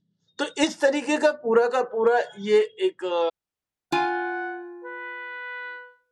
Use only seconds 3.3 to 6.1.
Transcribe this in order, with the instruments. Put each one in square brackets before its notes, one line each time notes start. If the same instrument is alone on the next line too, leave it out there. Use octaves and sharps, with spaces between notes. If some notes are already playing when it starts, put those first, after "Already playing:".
[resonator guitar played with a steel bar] F4 G#5 [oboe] F#5
[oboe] B4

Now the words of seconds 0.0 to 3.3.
तो इस तरीके का पूरा का पूरा ये एक